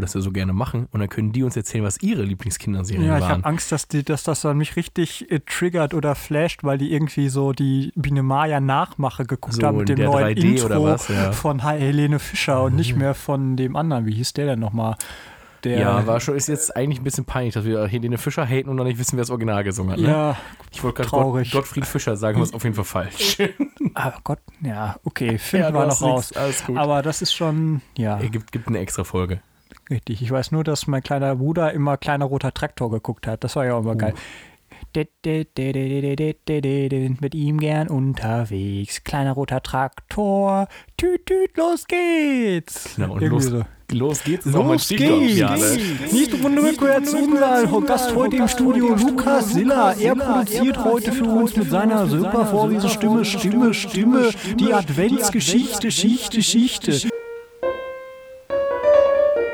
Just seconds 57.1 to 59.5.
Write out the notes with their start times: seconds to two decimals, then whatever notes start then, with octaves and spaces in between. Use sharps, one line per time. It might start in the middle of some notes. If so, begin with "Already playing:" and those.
Already playing: A#4
57.63 C5
58.50 C#5
58.71 B4
58.83 D5
58.94 C#5
59.06 C#5
59.15 D5
59.36 A#4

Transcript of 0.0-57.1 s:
wir das ja so gerne machen. Und dann können die uns erzählen, was ihre Lieblingskinderserien Ja, ich waren. habe Angst, dass, die, dass das dann mich richtig äh, triggert oder flasht, weil die irgendwie so die Biene Maya Nachmache geguckt So haben mit dem neuen 3D Intro oder was, ja. von He- Helene Fischer und nicht mehr von dem anderen. Wie hieß der denn nochmal? Der, ja, war schon, ist jetzt eigentlich ein bisschen peinlich, dass wir Helene Fischer haten und noch nicht wissen, wer das Original gesungen hat. Ne? Ja, ich wollte gerade. Gottfried Fischer sagen, was auf jeden Fall falsch. aber Gott, ja, okay, finden Ja, wir noch raus. alles gut. Aber das ist schon, ja, Es gibt, gibt eine extra Folge. richtig. Ich weiß nur, dass mein kleiner Bruder immer kleiner roter Traktor geguckt hat. Das war ja auch immer geil. Mit ihm gern unterwegs. Kleiner roter Traktor. Tüt, tüt, los geht's. Genau, und los, so. los geht's. ist Los geht's! Bjarne. Nicht Runde rückwärts unser Gast heute im Studio Lukas Siller. Er produziert heute für uns mit seiner super Vorlesestimme Stimme, Stimme die Adventsgeschichte, Schichte, Schichte.